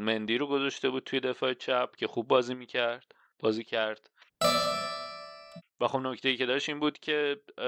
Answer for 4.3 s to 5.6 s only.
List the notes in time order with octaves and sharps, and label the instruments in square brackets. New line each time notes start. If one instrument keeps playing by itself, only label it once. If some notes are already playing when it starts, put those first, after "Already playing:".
[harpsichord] D5 E5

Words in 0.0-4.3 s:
مندی رو گذاشته بود توی دفاع چپ که خوب بازی می‌کرد بازی کرد.